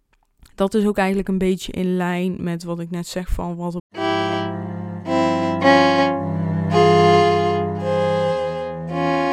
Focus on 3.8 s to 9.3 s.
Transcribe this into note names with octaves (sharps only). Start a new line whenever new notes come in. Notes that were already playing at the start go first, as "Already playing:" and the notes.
G#2 F3 E4 G4
G2 F3 C4 E4
C#4 F4
G2 E3
F4 G#4
G2 E3
G#4 C5
E2 E3
C#4 F4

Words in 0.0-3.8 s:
dat is ook eigenlijk een beetje in lijn met wat ik net zeg van wat